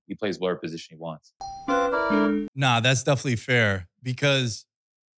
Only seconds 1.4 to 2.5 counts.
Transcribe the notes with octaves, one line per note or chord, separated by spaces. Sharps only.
G5
C4 C#4 F4 B4 D6 F#6
E4 A#4 D5
G#3 D4 A4